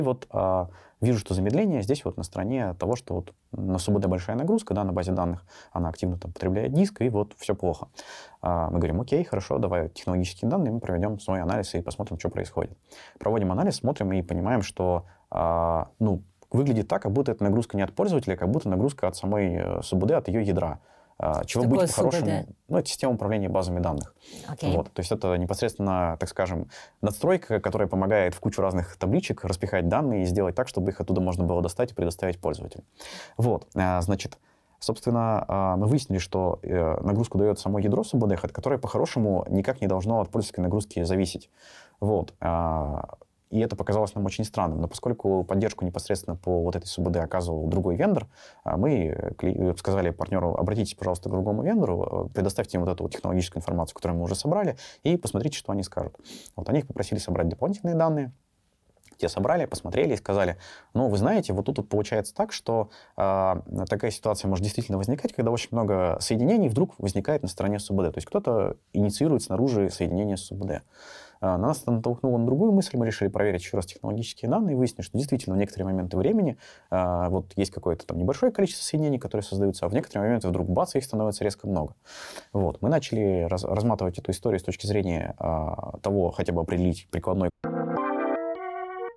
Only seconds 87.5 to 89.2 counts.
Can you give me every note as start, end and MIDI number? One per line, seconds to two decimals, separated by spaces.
87.64 87.96 52
87.64 87.96 58
87.64 87.96 60
87.97 88.35 60
87.97 88.35 62
87.97 88.35 67
87.97 88.08 84
88.14 88.53 64
88.14 88.53 70
88.14 88.53 76
88.55 89.08 66
88.55 88.83 77
88.98 89.10 70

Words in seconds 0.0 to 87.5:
вот а, вижу, что замедление здесь вот на стороне того, что вот на СУБД большая нагрузка, да, на базе данных, она активно там потребляет диск, и вот все плохо. Мы говорим, окей, хорошо, давай технологические данные, мы проведем свой анализ и посмотрим, что происходит. Проводим анализ, смотрим и понимаем, что, ну, выглядит так, как будто это нагрузка не от пользователя, как будто нагрузка от самой э, СУБД, от ее ядра. А, чего Что быть по-хорошему? Ну, это система управления базами данных. Okay. Вот. То есть это непосредственно, так скажем, надстройка, которая помогает в кучу разных табличек распихать данные и сделать так, чтобы их оттуда можно было достать и предоставить пользователю. Вот. А, значит, Собственно, а, мы выяснили, что э, нагрузку дает само ядро СУБД, от которой по-хорошему никак не должно от пользовательской нагрузки зависеть. Вот. И это показалось нам очень странным. Но поскольку поддержку непосредственно по вот этой СУБД оказывал другой вендор, а мы сказали партнеру, обратитесь, пожалуйста, к другому вендору, предоставьте им вот эту вот технологическую информацию, которую мы уже собрали, и посмотрите, что они скажут. Вот они их попросили собрать дополнительные данные, те собрали, посмотрели и сказали, ну, вы знаете, вот тут получается так, что э, такая ситуация может действительно возникать, когда очень много соединений вдруг возникает на стороне СУБД. То есть кто-то инициирует снаружи соединение с СУБД. А, нас натолкнуло на другую мысль. Мы решили проверить еще раз технологические данные и выяснили, что действительно в некоторые моменты времени а, вот есть какое-то там небольшое количество соединений, которые создаются, а в некоторые моменты вдруг бац, их становится резко много. Вот. Мы начали раз, разматывать эту историю с точки зрения а, того, хотя бы определить, прикладной